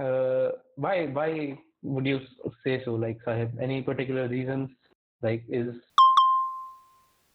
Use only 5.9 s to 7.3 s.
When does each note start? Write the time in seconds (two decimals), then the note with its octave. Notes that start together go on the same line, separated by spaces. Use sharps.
5.98 C6
6.17 C6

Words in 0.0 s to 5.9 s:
uh, why why would you say so? Like, Sahib, any particular reasons? Like, is